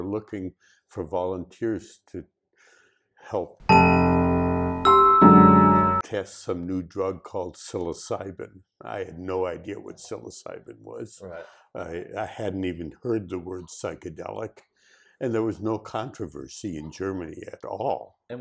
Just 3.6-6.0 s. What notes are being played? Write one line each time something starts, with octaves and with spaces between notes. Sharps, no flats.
F1 A5 D#7
G4 C6 E6
F#2 D3 F#3 G#3